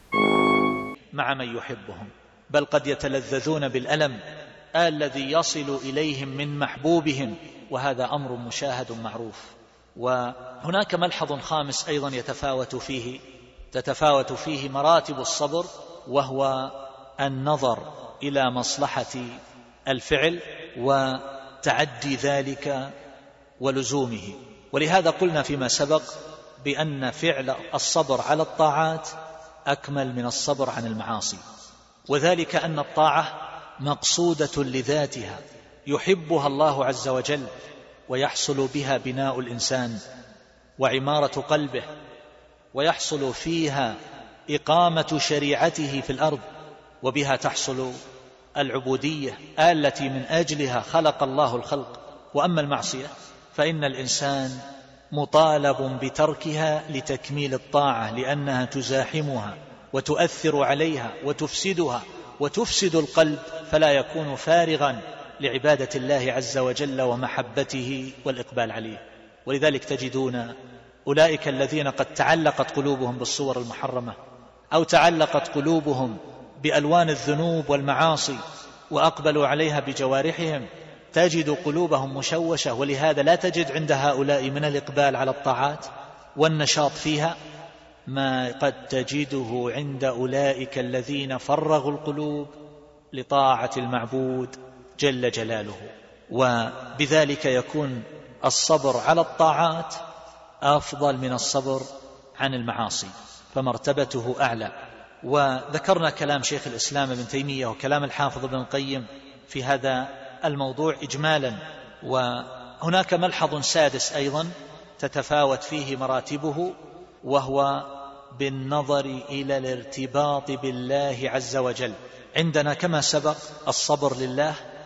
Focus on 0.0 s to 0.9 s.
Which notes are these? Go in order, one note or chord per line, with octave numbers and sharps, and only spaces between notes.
G#1 C#6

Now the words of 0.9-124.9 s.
مع من يحبهم بل قد يتلذذون بالألم الذي يصل إليهم من محبوبهم وهذا أمر مشاهد معروف. وهناك ملحظ خامس أيضا يتفاوت فيه تتفاوت فيه مراتب الصبر وهو النظر إلى مصلحة الفعل تعدي ذلك ولزومه. ولهذا قلنا فيما سبق بأن فعل الصبر على الطاعات أكمل من الصبر عن المعاصي. وذلك أن الطاعة مقصودة لذاتها يحبها الله عز وجل ويحصل بها بناء الإنسان وعمارة قلبه ويحصل فيها إقامة شريعته في الأرض وبها تحصل العبودية التي من أجلها خلق الله الخلق. وأما المعصية فإن الإنسان مطالب بتركها لتكميل الطاعة لأنها تزاحمها وتؤثر عليها وتفسدها وتفسد القلب فلا يكون فارغا لعبادة الله عز وجل ومحبته والإقبال عليه. ولذلك تجدون أولئك الذين قد تعلقت قلوبهم بالصور المحرمة أو تعلقت قلوبهم بألوان الذنوب والمعاصي وأقبلوا عليها بجوارحهم تجد قلوبهم مشوشة. ولهذا لا تجد عند هؤلاء من الإقبال على الطاعات والنشاط فيها ما قد تجده عند أولئك الذين فرغوا القلوب لطاعة المعبود جل جلاله. وبذلك يكون الصبر على الطاعات أفضل من الصبر عن المعاصي فمرتبته أعلى. وذكرنا كلام شيخ الإسلام ابن تيمية وكلام الحافظ ابن القيم في هذا الموضوع إجمالا. وهناك ملحظ سادس أيضا تتفاوت فيه مراتبه وهو بالنظر إلى الارتباط بالله عز وجل. عندنا كما سبق الصبر لله